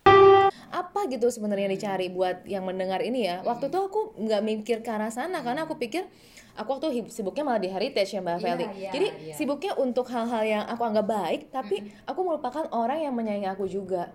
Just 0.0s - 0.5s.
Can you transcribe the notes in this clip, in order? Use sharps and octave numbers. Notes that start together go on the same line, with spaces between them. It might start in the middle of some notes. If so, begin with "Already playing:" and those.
G4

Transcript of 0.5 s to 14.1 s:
apa gitu sebenarnya dicari buat yang mendengar ini ya? Waktu itu aku nggak mikir ke arah sana karena aku pikir aku waktu sibuknya malah di heritage ya mbak Feli. yeah, yeah, jadi yeah. sibuknya untuk hal-hal yang aku anggap baik tapi aku melupakan orang yang menyayangi aku juga.